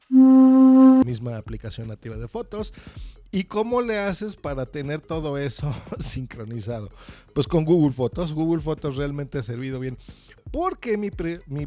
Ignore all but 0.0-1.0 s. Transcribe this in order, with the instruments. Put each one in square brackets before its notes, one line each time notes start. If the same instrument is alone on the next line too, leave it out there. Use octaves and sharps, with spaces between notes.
[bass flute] C4